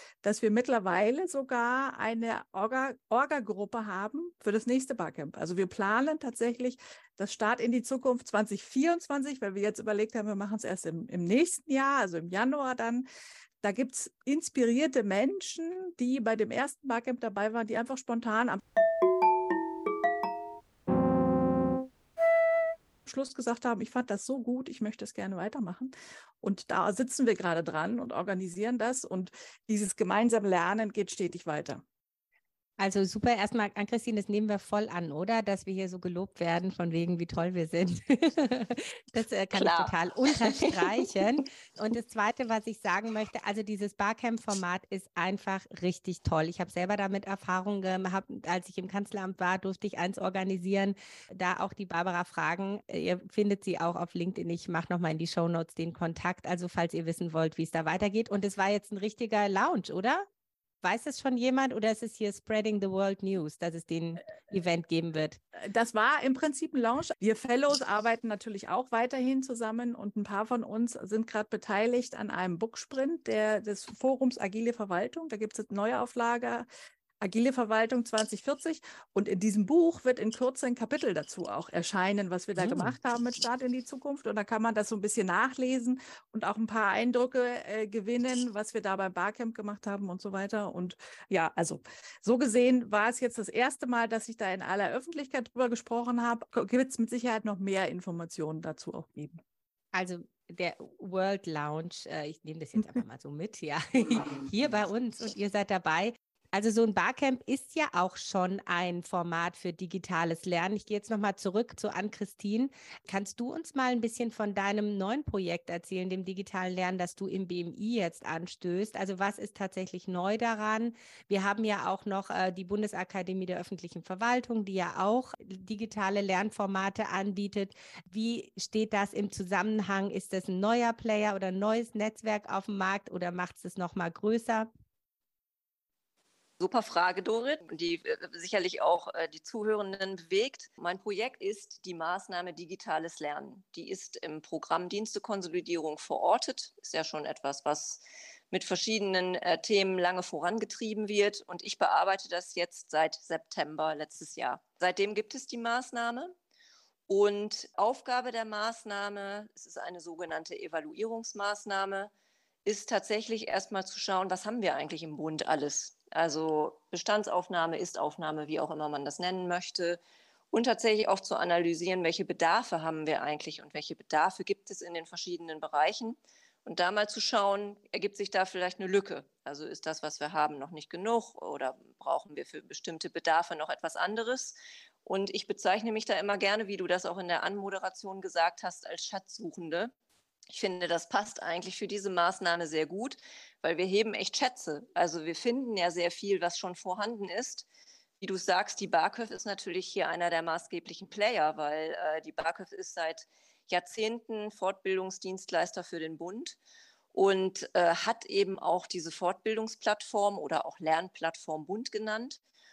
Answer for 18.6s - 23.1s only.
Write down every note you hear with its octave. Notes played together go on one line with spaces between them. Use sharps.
E5
F#4
A5
E4
G#4
F5
A#5
E2 A2 F#3 C4
E5